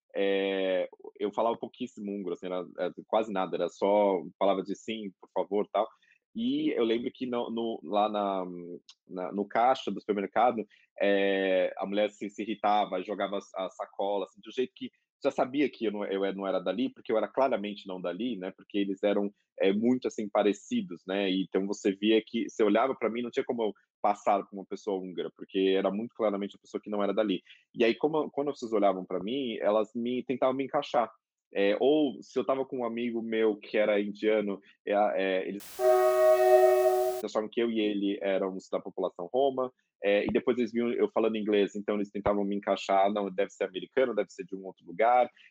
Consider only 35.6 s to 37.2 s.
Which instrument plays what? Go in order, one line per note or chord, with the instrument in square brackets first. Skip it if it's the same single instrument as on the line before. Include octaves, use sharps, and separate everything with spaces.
[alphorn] F#4 [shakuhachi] D#5